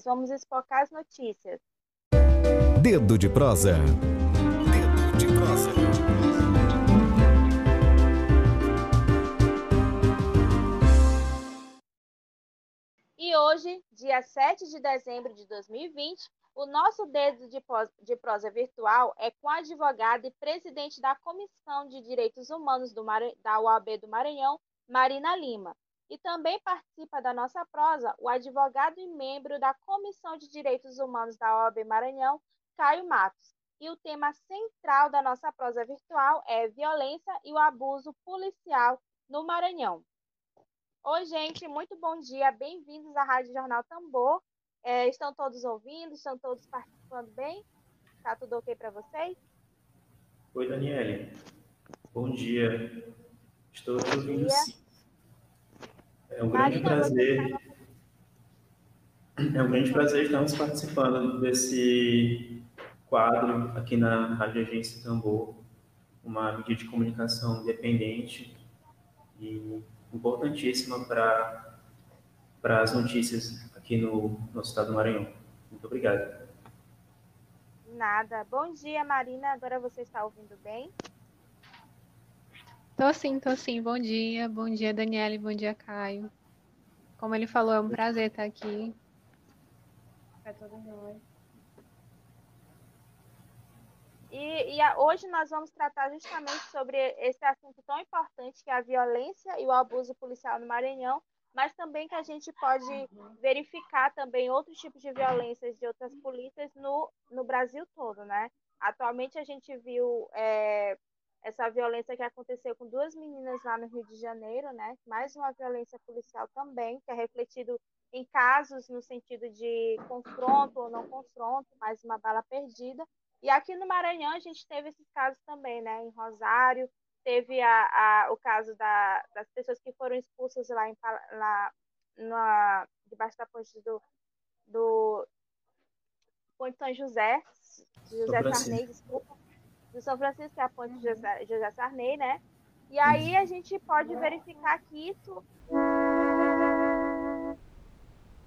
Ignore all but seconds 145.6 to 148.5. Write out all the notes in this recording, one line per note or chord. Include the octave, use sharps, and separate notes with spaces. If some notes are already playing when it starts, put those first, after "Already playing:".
C#4 E4 B4 E5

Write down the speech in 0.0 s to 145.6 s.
Vamos explicar as notícias. Dedo de prosa. Dedo de prosa. E hoje, dia 7 de dezembro de 2020, o nosso dedo de, de prosa virtual é com a advogada e presidente da Comissão de Direitos Humanos do da UAB do Maranhão, Marina Lima. E também participa da nossa prosa o advogado e membro da Comissão de Direitos Humanos da OAB Maranhão, Caio Matos. E o tema central da nossa prosa virtual é violência e o abuso policial no Maranhão. Oi, gente, muito bom dia. Bem-vindos à Rádio Jornal Tambor. É, estão todos ouvindo? Estão todos participando bem? Tá tudo ok para vocês? Oi, Daniele. Bom dia. Estou te ouvindo sim. É um grande Marina, prazer. É um grande prazer estarmos participando desse quadro aqui na Rádio Agência Tambor, uma mídia de comunicação independente e importantíssima para para as notícias aqui no nosso estado do Maranhão. Muito obrigado. Nada. Bom dia, Marina. Agora você está ouvindo bem? Tô sim, tô sim. Bom dia. Bom dia, Daniele. Bom dia, Caio. Como ele falou, é um prazer estar aqui. Para todos nós. E, e a, hoje nós vamos tratar justamente sobre esse assunto tão importante que é a violência e o abuso policial no Maranhão, mas também que a gente pode verificar também outros tipos de violências de outras polícias no, no Brasil todo, né? Atualmente a gente viu é, essa violência que aconteceu com duas meninas lá no Rio de Janeiro, né? Mais uma violência policial também, que é refletido em casos no sentido de confronto ou não confronto, mais uma bala perdida. E aqui no Maranhão a gente teve esses casos também, né? Em Rosário, teve a, a, o caso da, das pessoas que foram expulsas lá, em, lá na, debaixo da ponte do, do Ponte São José, José Sarney, desculpa, do São Francisco, que é a ponte de José, José Sarney, né? E aí a gente pode verificar que isso